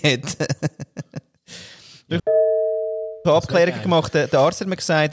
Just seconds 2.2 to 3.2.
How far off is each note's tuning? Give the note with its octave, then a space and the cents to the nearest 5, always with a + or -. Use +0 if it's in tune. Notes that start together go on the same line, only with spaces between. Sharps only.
A4 +20 D#5 +30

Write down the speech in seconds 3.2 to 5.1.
habe Abklärungen gemacht, der, Arzt hat mir gesagt,